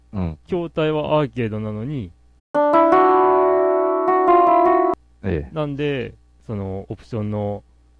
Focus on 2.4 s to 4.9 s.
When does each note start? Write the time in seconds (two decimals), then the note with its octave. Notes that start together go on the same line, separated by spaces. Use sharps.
2.54 D4
2.73 E4
2.92 F#4
4.08 F#4
4.27 F4
4.47 E4
4.65 F#4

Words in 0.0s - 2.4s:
うん。筐体はアーケードなのに、